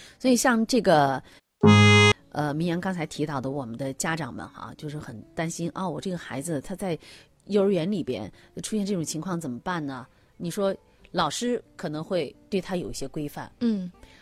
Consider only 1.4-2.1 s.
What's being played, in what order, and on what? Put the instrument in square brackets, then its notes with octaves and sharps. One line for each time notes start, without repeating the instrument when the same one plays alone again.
[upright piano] G#2 [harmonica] G#4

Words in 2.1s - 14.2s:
呃，明阳刚才提到的，我们的家长们哈，就是很担心啊，我这个孩子他在幼儿园里边出现这种情况怎么办呢？你说老师可能会对他有一些规范，嗯